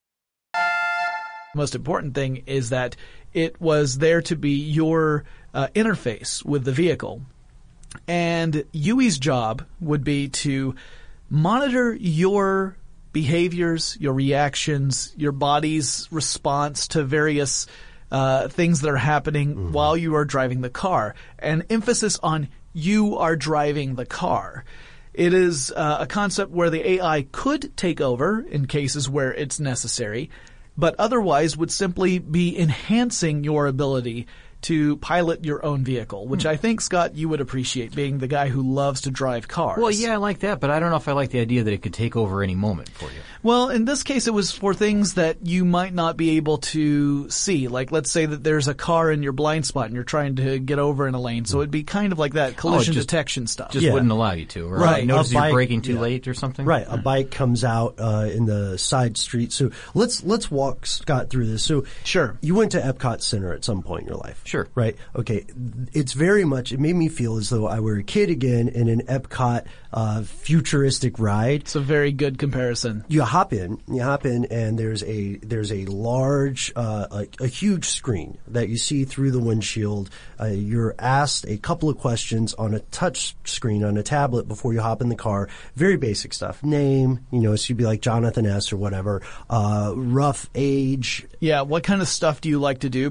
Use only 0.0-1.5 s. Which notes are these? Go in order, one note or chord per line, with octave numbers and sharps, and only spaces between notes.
F5 A5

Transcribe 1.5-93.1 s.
most important thing is that it was there to be your uh, interface with the vehicle. And Yui's job would be to monitor your behaviors, your reactions, your body's response to various uh, things that are happening while you are driving the car. And emphasis on you are driving the car. It is uh, a concept where the AI could take over in cases where it's necessary, but otherwise would simply be enhancing your ability to pilot your own vehicle, which hmm. I think, Scott, you would appreciate being the guy who loves to drive cars. Well, yeah, I like that, but I don't know if I like the idea that it could take over any moment for you. Well, in this case, it was for things that you might not be able to see. Like, let's say that there's a car in your blind spot and you're trying to get over in a lane. So hmm. it'd be kind of like that oh, collision Oh, just- detection stuff. Just wouldn't allow you to, or Right. Notice A you're bike- braking too yeah. late or something. Right, a hmm. bike comes out uh, in the side street. So let's let's walk Scott through this. So sure, you went to Epcot Center at some point in your life. Sure. Right. Okay. It's very much. It made me feel as though I were a kid again in an Epcot uh, futuristic ride. It's a very good comparison. You hop in. You hop in, and there's a there's a large, uh, a, a huge screen that you see through the windshield. Uh, you're asked a couple of questions on a touch screen on a tablet before you hop in the car. Very basic stuff. Name, you know, so you'd be like Jonathan S. or whatever. Uh, rough age. Yeah, what kind of stuff do you like to do?